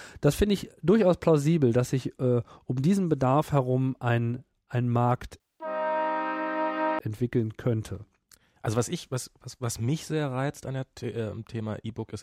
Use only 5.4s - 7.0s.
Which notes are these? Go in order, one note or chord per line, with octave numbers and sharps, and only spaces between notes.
G3 C4 D#4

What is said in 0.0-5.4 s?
Das finde ich durchaus plausibel, dass sich äh, um diesen Bedarf herum ein, ein Markt